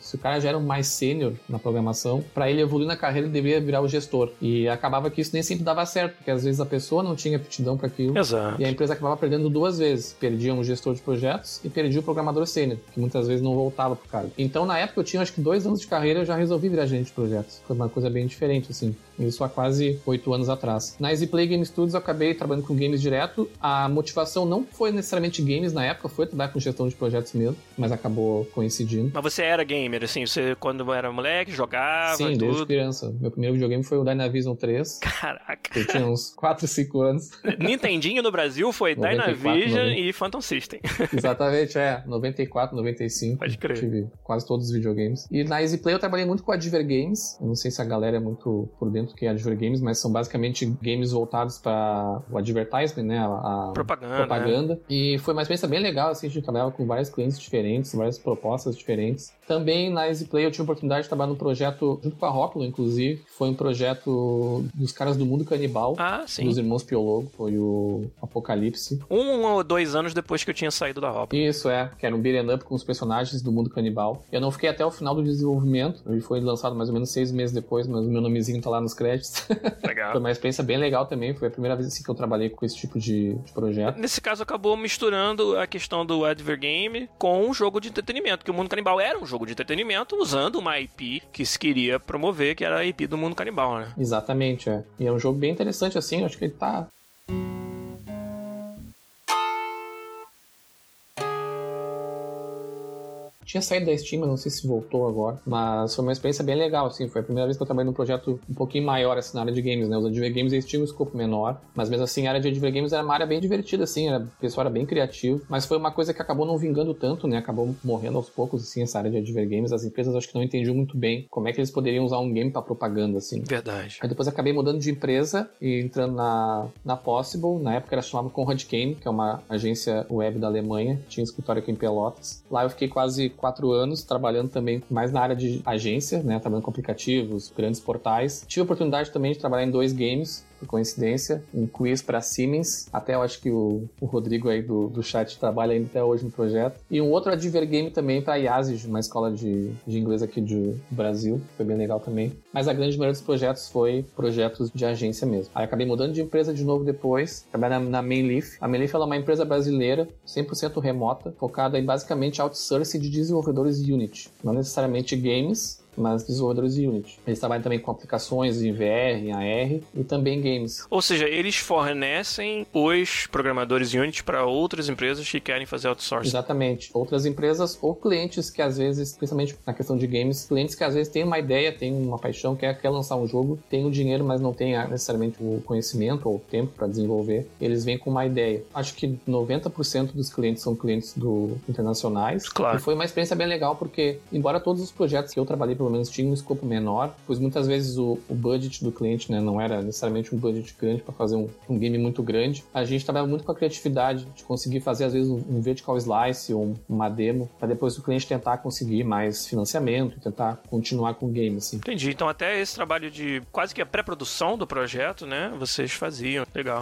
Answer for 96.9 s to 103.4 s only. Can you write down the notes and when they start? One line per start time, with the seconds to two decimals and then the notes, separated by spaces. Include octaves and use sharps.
97.28 D2 G#2 B2 F#3
98.07 C3 G#3
98.77 D1 C4
99.28 F4 A4 C#6 D#6
101.17 D3 G#4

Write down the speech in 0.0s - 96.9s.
Se o cara já era um mais sênior na programação, para ele evoluir na carreira ele deveria virar o gestor. E acabava que isso nem sempre dava certo, porque às vezes a pessoa não tinha aptidão para aquilo. Exato. E a empresa acabava perdendo duas vezes. Perdia um gestor de projetos e perdia o programador sênior, que muitas vezes não voltava pro cargo. Então, na época, eu tinha acho que dois anos de carreira, eu já resolvi virar gerente de projetos. Foi uma coisa bem diferente, assim. Isso há quase oito anos atrás. Na EasyPlay Game Studios, eu acabei trabalhando com games direto. A motivação não foi necessariamente games na época, foi trabalhar com gestão de projetos mesmo, mas acabou coincidindo. Mas você era gamer, assim, você quando era moleque, jogava Sim, tudo? desde criança. Meu primeiro videogame foi o Dynavision 3. Caraca. Eu tinha uns 4, 5 anos. Nintendinho no Brasil foi 94, Dynavision 90. e Phantom System. Exatamente, é. 94, 95. Pode crer. Tive quase todos os videogames. E na EasyPlay eu trabalhei muito com Adver Games. Eu não sei se a galera é muito por dentro do que é Adver Games, mas são basicamente games voltados para o advertisement, né? A, a Propaganda, propaganda. E foi uma experiência bem legal, assim, a gente trabalhava com vários clientes diferentes, várias propostas diferentes. Também na EasyPlay eu tive a oportunidade de trabalhar num projeto, junto com a Róculo, inclusive, que foi um projeto dos caras do Mundo Canibal, Ah, sim. dos irmãos Piologo, foi o Apocalipse. Um ou dois anos depois que eu tinha saído da Hop. Isso é, que era um beat'em up com os personagens do mundo canibal. Eu não fiquei até o final do desenvolvimento, ele foi lançado mais ou menos seis meses depois, mas o meu nomezinho tá lá nos créditos. Legal. foi uma experiência bem legal também, foi a primeira vez assim, que eu trabalhei com esse tipo de, de projeto. Nesse caso, acabou misturando a questão do Adver Game com um jogo de entretenimento, que o Mundo Canibal era um jogo de entretenimento usando uma IP que se queria promover, que era a IP do Mundo Canibal, né? Exatamente, é. E é um jogo bem interessante, assim, acho que ele tá...